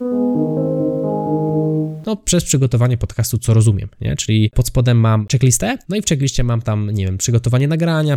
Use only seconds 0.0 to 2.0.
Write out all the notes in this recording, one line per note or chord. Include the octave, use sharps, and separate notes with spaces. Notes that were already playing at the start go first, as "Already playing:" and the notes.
Already playing: B3
G#3
D#3
C4
D#3
G#3
D#3
D#3